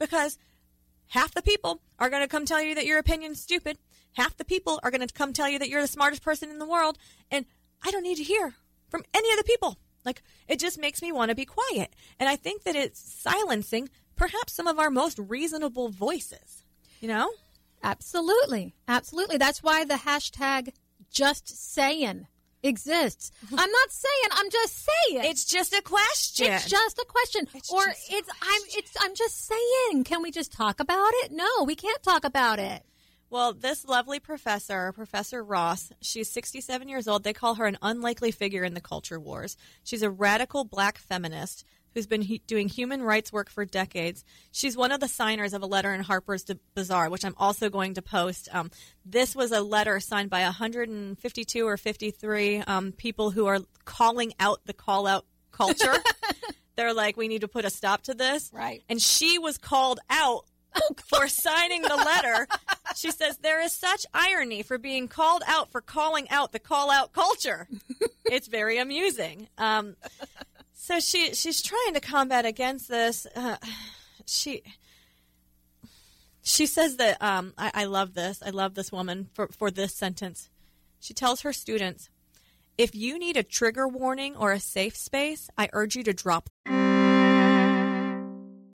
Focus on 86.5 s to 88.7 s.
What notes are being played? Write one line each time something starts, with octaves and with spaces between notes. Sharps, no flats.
G3 C4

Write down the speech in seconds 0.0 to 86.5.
because half the people are going to come tell you that your opinion's stupid. Half the people are going to come tell you that you're the smartest person in the world. And I don't need to hear from any of the people. Like, it just makes me want to be quiet. And I think that it's silencing perhaps some of our most reasonable voices. You know? Absolutely. Absolutely. That's why the hashtag just saying exists. I'm not saying, I'm just saying. It's just a question. It's just a question. It's or it's I'm it's I'm just saying. Can we just talk about it? No, we can't talk about it. Well, this lovely professor, Professor Ross, she's 67 years old. They call her an unlikely figure in the culture wars. She's a radical black feminist who's been hu- doing human rights work for decades. She's one of the signers of a letter in Harper's Bazaar, which I'm also going to post. Um, this was a letter signed by 152 or 53 um, people who are calling out the call out culture. They're like, we need to put a stop to this. Right. And she was called out for signing the letter. She says there is such irony for being called out for calling out the call out culture. it's very amusing. Um, so she she's trying to combat against this. Uh, she she says that um, I, I love this. I love this woman for for this sentence. She tells her students. If you need a trigger warning or a safe space, I urge you to drop